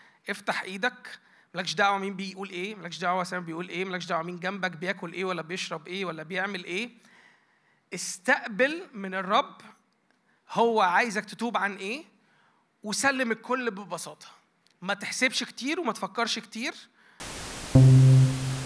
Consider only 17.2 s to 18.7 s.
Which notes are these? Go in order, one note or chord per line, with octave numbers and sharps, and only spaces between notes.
C3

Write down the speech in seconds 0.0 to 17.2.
افتح إيدك. مالكش دعوة مين بيقول إيه. مالكش دعوة سام بيقول إيه. مالكش دعوة مين جنبك بياكل إيه ولا بيشرب إيه ولا بيعمل إيه. استقبل من الرب هو عايزك تتوب عن إيه. وسلم الكل ببساطة. ما تحسبش كتير وما تفكرش كتير.